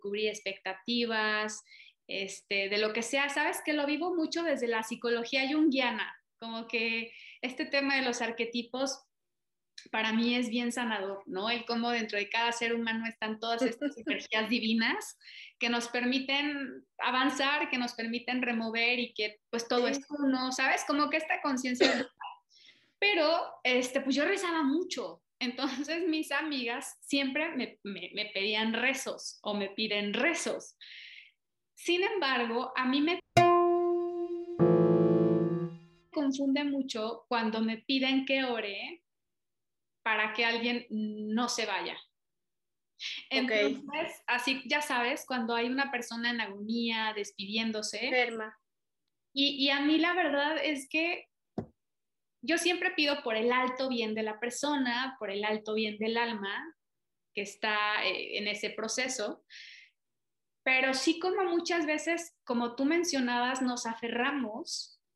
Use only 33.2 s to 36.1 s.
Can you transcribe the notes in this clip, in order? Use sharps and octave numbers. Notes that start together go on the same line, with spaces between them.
F4
A2 E3 F3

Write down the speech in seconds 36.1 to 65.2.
confunde mucho cuando me piden que ore para que alguien no se vaya. Entonces, así ya sabes, cuando hay una persona en agonía, despidiéndose. Enferma. Y, y a mí la verdad es que yo siempre pido por el alto bien de la persona, por el alto bien del alma que está eh, en ese proceso, pero sí como muchas veces, como tú mencionabas, nos aferramos